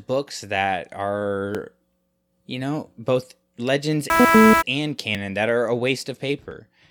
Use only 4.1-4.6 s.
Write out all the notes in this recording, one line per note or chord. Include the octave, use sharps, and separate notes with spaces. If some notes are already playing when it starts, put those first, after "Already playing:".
Already playing: E4
B3
A3